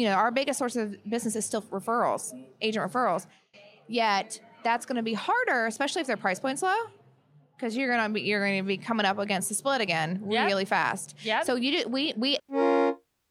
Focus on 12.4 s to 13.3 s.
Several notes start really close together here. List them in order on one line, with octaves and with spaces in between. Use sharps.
C#4 A#4 F4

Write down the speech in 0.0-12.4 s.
know, our biggest source of business is still referrals, agent referrals. Yet that's going to be harder, especially if their price point's low, because you're going to be you're going to be coming up against the split again Yep. really fast. Yeah. So you did we we